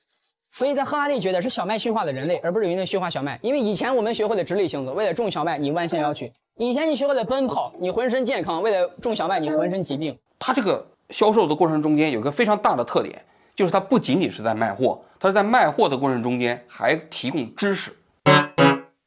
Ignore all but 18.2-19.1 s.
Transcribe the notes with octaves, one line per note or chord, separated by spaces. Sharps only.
D3 F#3
C#3 E3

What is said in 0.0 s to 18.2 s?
所以在赫拉利觉得是小麦驯化了人类，而不是人类驯化小麦。因为以前我们学会了直立行走，为了种小麦你弯下腰去；以前你学会了奔跑，你浑身健康；为了种小麦你浑身疾病。它这个销售的过程中间有个非常大的特点，就是他不仅仅是在卖货，他是在卖货的过程中间还提供知识，